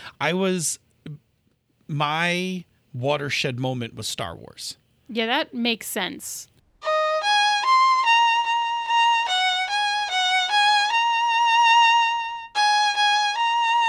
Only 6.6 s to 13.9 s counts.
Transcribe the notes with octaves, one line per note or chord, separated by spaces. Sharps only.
D#5
G#5
C6
A#5
A#5
A#5
F#5
G#5
F#5
G#5
A#5
G#5
G#5
A#5